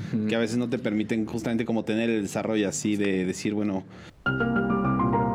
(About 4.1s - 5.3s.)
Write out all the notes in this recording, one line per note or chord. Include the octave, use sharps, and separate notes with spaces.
C2 F6
A#3 F6
G3 F6
G3 D6
C2 D6
A#2 C6
A#3 A#5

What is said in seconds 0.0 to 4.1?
que a veces no te permiten justamente como tener el desarrollo así de decir, bueno,